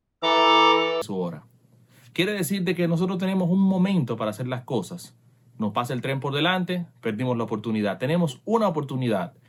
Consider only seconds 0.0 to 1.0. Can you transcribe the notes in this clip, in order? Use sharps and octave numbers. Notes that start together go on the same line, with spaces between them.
E3 A4 A#5 D6